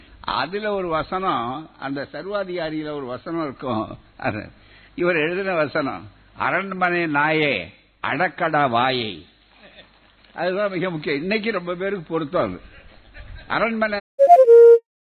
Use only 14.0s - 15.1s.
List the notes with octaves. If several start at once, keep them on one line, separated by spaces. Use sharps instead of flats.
C#5
F5
C5
A#4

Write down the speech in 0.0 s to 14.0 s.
அதுல ஒரு வசனம் அந்த சர்வாதிகாரியில ஒரு வசனம் இருக்கும். இவர் எழுதின வசனம் அரண்மனை நாயே அடக்கடா வாயை. அதுதான் மிக முக்கியம். இன்னைக்கு ரொம்ப பேருக்கு பொருத்தம் அது. அரண்மனை